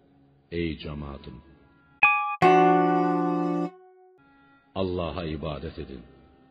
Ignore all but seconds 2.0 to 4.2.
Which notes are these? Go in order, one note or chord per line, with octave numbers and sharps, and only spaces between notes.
G#5 D6
F3 D4 F#4